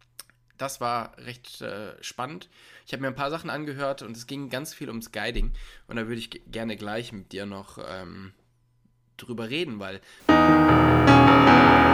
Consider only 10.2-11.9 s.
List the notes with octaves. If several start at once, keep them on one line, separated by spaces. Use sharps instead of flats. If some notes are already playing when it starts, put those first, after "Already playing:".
E2 D#4
D#3
E1
E1
E1 C#4
E1
E2
E1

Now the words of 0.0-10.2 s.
Das war recht äh, spannend. Ich habe mir ein paar Sachen angehört und es ging ganz viel ums Guiding und da würde ich gerne gleich mit dir noch ähm, drüber reden, weil